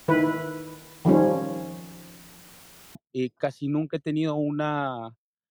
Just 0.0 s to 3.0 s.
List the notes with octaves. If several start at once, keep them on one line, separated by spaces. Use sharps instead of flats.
D#3 E4 B4
D#3 F3 G3 C#4